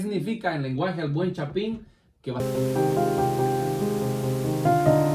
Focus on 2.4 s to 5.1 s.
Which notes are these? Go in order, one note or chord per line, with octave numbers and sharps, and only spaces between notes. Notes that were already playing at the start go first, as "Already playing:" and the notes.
Already playing: C3 G#3 C4 C5
C3
D#3 G4 G5
G#3 F4 F5
C3 G4 G5
C3 G4 G5
D#3
G#3
C3
C3
D#3
D3 F4 F5
D3 D#4 D#5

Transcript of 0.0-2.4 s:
significa en lenguaje al buen chapín? Que va a